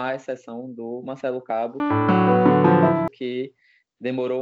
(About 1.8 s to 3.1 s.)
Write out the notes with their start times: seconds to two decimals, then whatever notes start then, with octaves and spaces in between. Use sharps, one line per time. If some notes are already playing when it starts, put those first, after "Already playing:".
Already playing: D4
1.90 A2
2.09 F#3
2.27 B3
2.46 D3
2.64 F3
2.83 E4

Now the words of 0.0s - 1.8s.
a exceção do Marcelo Cabo,